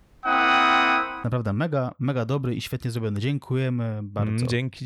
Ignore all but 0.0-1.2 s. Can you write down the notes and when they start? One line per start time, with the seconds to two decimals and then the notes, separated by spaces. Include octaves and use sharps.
0.25 A#3 C4 E4 F#5 G5 D#6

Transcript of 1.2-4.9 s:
naprawdę mega, mega dobry i świetnie zrobiony. Dziękujemy bardzo. Mm, dzięki,